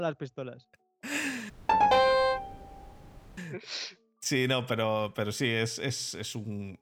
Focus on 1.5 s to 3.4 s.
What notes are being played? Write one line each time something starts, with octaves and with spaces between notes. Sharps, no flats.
A5
G#5
C5 G5